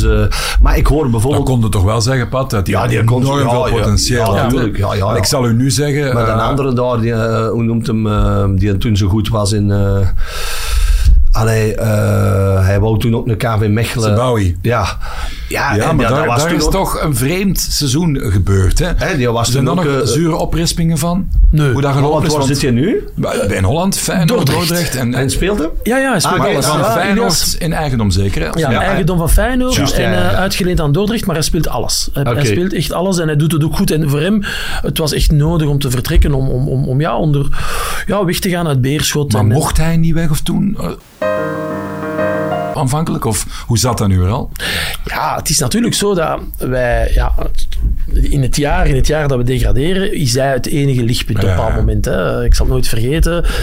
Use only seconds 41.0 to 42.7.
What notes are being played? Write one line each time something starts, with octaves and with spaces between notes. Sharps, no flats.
G2 C5 D#5
D#3
D#3
G2
D#3
D#3
G2 C5 D#5
D#3
D#3 F5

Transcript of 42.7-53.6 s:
aanvankelijk? Of hoe zat dat nu al? Ja, het is natuurlijk zo dat wij, ja, in het jaar, in het jaar dat we degraderen, is hij het enige lichtpunt op een Ja. bepaald moment. Hè. Ik zal het nooit vergeten.